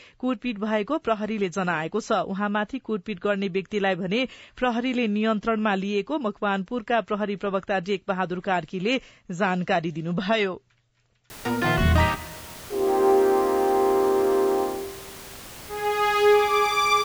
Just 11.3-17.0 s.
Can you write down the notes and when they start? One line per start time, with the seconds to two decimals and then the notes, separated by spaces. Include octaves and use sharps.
11.45 A#2 B3 A#4 A#5
11.62 A#2 D#3 F3 F4 E5 F#5 C6
11.78 D#1 E2 F#4
11.96 D#4 G4 D#5 A#5 B6
12.72 A#3 C4 D#4 F4 G4
15.67 G#4
16.27 D6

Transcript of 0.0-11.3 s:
कुटपिट भएको प्रहरीले जनाएको छ। उहाँमाथि कुटपिट गर्ने व्यक्तिलाई भने प्रहरीले नियन्त्रणमा लिएको मकवानपुरका प्रहरी प्रवक्ता डेक बहादुर कार्कीले जानकारी दिनुभयो।